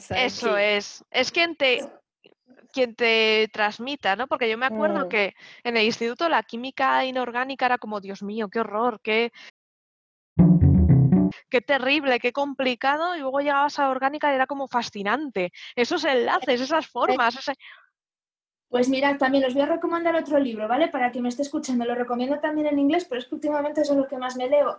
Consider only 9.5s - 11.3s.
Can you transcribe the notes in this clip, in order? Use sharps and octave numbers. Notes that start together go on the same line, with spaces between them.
D#3 F3 F#3 D4
F2 C#3
D#2 F#3
C3 E3
F#3 D4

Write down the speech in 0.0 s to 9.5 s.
Eso es. Es quien te, quien te transmita, ¿no? Porque yo me acuerdo mm. que en el instituto la química inorgánica era como, Dios mío, qué horror, qué,